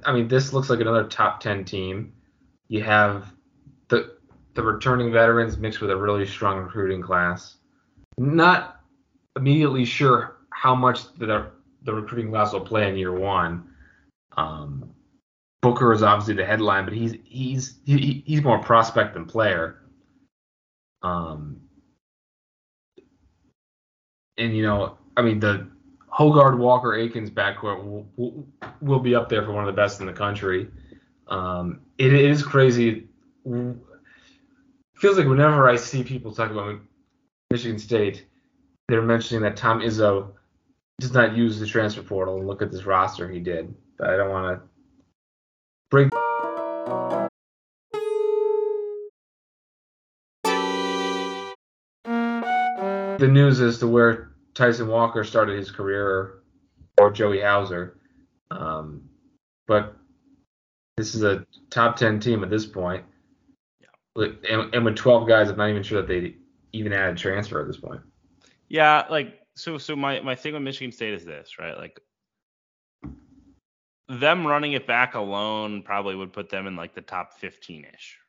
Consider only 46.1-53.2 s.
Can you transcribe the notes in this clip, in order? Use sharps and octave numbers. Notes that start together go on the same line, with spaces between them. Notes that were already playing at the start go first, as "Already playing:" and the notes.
A#4 D5
E4 B4
E5
B2 F#3
E3 G3 E4
G#4 A4
F#2 G4 A4 B4 A5 D6
A#3
F#5
G3